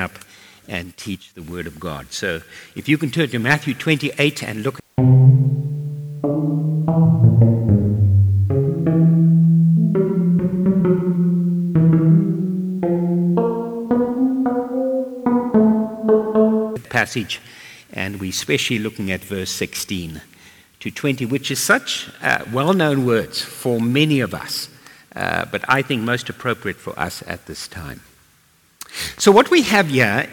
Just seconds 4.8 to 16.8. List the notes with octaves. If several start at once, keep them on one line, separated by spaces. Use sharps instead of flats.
C3
D3
D3
D#3
E3
A#2
A#2
A#2
G#2
G2
C#3
E3
E3
A3
G#3
G3
F#3
F3
F#3
G3
F3
F#3
F3
E3
E3
G3
F#3
F3
A#3
B3
C4
B3
C4
B3
B3
A3
A3
A3